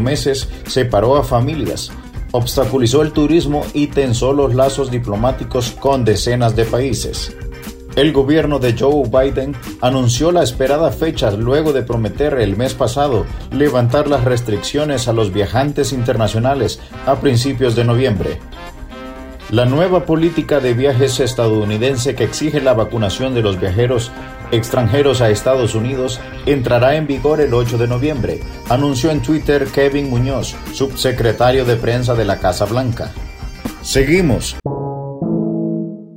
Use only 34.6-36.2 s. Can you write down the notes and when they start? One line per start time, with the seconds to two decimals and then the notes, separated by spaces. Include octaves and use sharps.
34.65 C#3
35.21 E3 G#3 A3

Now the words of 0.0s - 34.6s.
meses separó a familias, obstaculizó el turismo y tensó los lazos diplomáticos con decenas de países. El gobierno de Joe Biden anunció la esperada fecha luego de prometer el mes pasado levantar las restricciones a los viajantes internacionales a principios de noviembre. La nueva política de viajes estadounidense que exige la vacunación de los viajeros extranjeros a Estados Unidos entrará en vigor el 8 de noviembre, anunció en Twitter Kevin Muñoz, subsecretario de prensa de la Casa Blanca. Seguimos